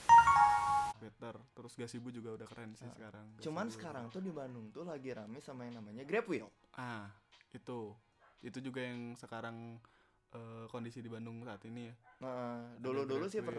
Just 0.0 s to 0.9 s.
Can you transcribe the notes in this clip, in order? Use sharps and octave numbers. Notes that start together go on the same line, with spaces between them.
A#5
F6
C#6
G#5